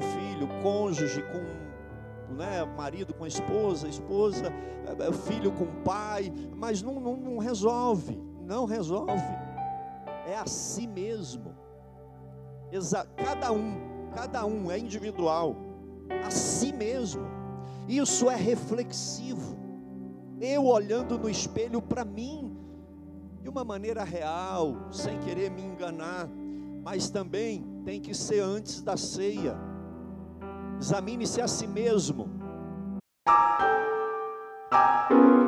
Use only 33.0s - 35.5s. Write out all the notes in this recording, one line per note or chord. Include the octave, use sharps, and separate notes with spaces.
G#5 A#5 D6 E6
A4 G5 G6
G5 G#5 A#5 D6 E6
B3 C#4 F4 G#4 A#4